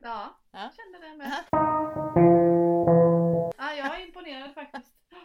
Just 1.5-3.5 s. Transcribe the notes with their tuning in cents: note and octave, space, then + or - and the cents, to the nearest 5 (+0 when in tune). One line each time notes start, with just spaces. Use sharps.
D#4 -10
F3 -35
E3 +40